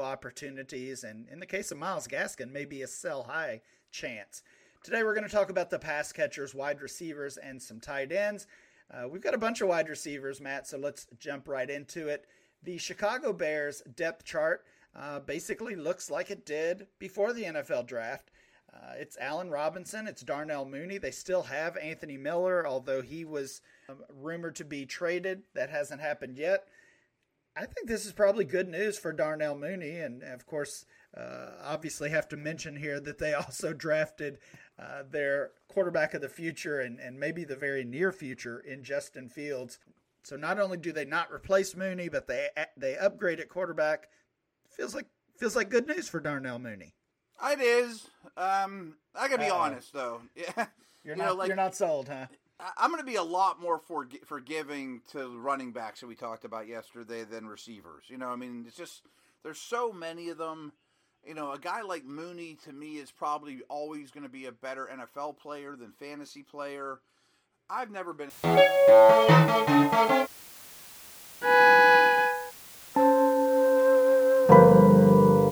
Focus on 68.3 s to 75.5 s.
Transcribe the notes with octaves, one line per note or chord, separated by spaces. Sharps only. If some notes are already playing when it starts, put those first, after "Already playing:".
E2
C#5
A2
A3
D#3
A3
C#3
A3
C4
B4 G#5
C#4 C5 A5
G1 F3 A#3 G4 B4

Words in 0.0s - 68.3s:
opportunities, and in the case of Myles Gaskin, maybe a sell high chance. Today we're going to talk about the pass catchers, wide receivers, and some tight ends. Uh, we've got a bunch of wide receivers, Matt, so let's jump right into it. The Chicago Bears depth chart uh, basically looks like it did before the NFL draft. Uh, it's Allen Robinson, it's Darnell Mooney. They still have Anthony Miller, although he was um, rumored to be traded. That hasn't happened yet. I think this is probably good news for Darnell Mooney, and of course, uh, obviously have to mention here that they also drafted uh, their quarterback of the future and, and maybe the very near future in Justin Fields. So not only do they not replace Mooney, but they they upgrade at quarterback. Feels like feels like good news for Darnell Mooney. It is. Um, I gotta be Uh-oh. honest though. Yeah, you're you not know, like, you're not sold, huh? I'm going to be a lot more for, forgiving to running backs that we talked about yesterday than receivers. You know, I mean, it's just there's so many of them. You know, a guy like Mooney to me is probably always going to be a better NFL player than fantasy player. I've never been